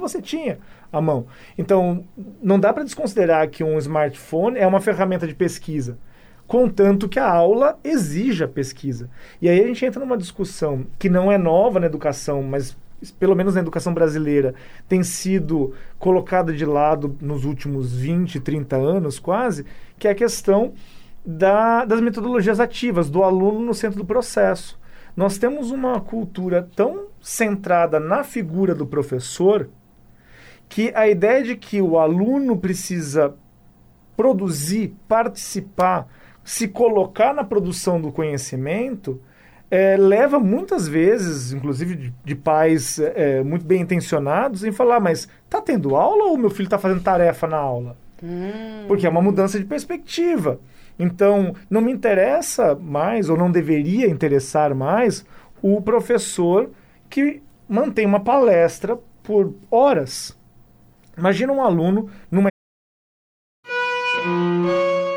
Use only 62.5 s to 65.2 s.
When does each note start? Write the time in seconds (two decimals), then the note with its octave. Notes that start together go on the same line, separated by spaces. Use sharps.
63.68 B4
64.21 F3
64.66 C#5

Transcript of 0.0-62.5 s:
você tinha à mão. Então, não dá para desconsiderar que um smartphone é uma ferramenta de pesquisa, contanto que a aula exija pesquisa. E aí a gente entra numa discussão que não é nova na educação, mas pelo menos na educação brasileira, tem sido colocada de lado nos últimos 20, 30 anos quase, que é a questão da, das metodologias ativas, do aluno no centro do processo. Nós temos uma cultura tão centrada na figura do professor que a ideia de que o aluno precisa produzir, participar, se colocar na produção do conhecimento é, leva muitas vezes, inclusive de, de pais é, muito bem intencionados, em falar: mas tá tendo aula ou meu filho está fazendo tarefa na aula? Hum. Porque é uma mudança de perspectiva. Então, não me interessa mais, ou não deveria interessar mais, o professor que mantém uma palestra por horas. Imagina um aluno numa